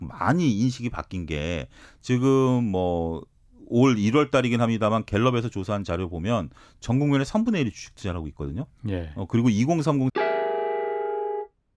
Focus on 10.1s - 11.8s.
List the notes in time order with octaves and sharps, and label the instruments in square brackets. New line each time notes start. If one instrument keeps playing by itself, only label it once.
[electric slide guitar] G4 G#4 A#4 E5